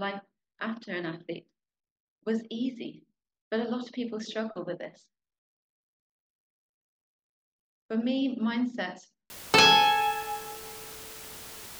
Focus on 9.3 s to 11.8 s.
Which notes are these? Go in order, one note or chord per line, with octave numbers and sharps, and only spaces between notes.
A4 G#5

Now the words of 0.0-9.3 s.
life after an athlete was easy, but a lot of people struggle with this. For me, mindset